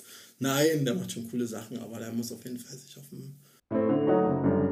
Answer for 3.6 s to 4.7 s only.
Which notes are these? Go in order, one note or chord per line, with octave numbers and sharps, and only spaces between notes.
A2 A3 C4
D3
F#3 A3 D#4 F#4
F#1
F#2 D3 G3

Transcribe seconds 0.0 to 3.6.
Nein, der macht schon coole Sachen, aber der muss auf jeden Fall sich auf den